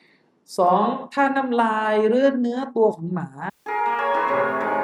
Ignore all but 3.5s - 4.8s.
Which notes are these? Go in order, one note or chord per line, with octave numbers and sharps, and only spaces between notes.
G#4 A#4
A#3
A#4 C#5 G#5
E3 C4 G#4 B4
A2 C3 C#5
D#3 G#3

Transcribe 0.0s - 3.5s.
สองถ้าน้ำลายเลือดเนื้อตัวของหมา